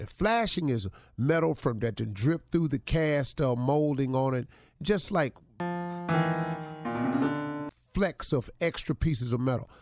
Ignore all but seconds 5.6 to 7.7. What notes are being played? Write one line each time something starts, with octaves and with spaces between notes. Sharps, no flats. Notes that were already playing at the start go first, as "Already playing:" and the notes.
Already playing: F3
E3
D#3
A#2
B2
C3
C#3
D3